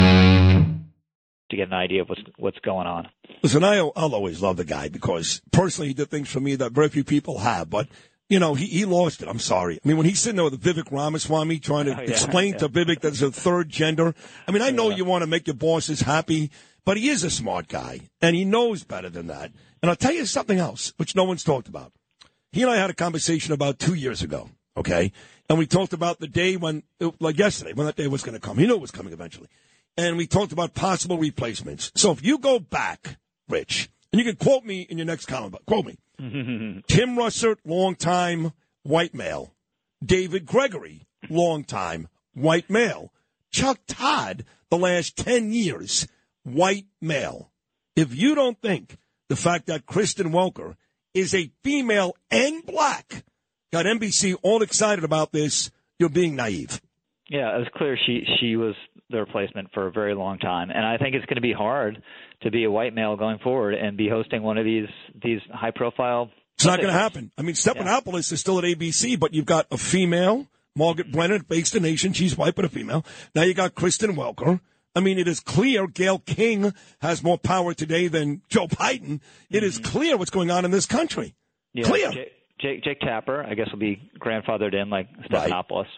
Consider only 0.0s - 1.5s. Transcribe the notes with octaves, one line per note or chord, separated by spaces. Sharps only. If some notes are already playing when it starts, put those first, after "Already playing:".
Already playing: F#2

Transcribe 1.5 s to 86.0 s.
to get an idea of what's what's going on. Listen, I, I'll always love the guy because personally he did things for me that very few people have. But, you know, he, he lost it. I'm sorry. I mean, when he's sitting there with Vivek Ramaswamy trying to Oh, yeah, explain to Vivek that there's a third gender, I mean, I know you want to make your bosses happy, but he is a smart guy and he knows better than that. And I'll tell you something else, which no one's talked about. He and I had a conversation about two years ago, okay? And we talked about the day when, like yesterday, when that day was going to come. He knew it was coming eventually. And we talked about possible replacements. So if you go back, Rich, and you can quote me in your next column, but quote me. Tim Russert, longtime white male. David Gregory, longtime white male. Chuck Todd, the last 10 years, white male. If you don't think the fact that Kristen Welker is a female and black got NBC all excited about this, you're being naive. Yeah, it was clear she she was the replacement for a very long time, and I think it's going to be hard to be a white male going forward and be hosting one of these these high profile. It's not going to happen. I mean, Stephanopoulos is still at ABC, but you've got a female, Margaret Brennan, based the nation. She's white, but a female. Now you got Kristen Welker. I mean, it is clear Gayle King has more power today than Joe Biden. It is mm-hmm. clear what's going on in this country. Yeah, clear. J- Jake, Jake Tapper, I guess, will be grandfathered in like Stephanopoulos.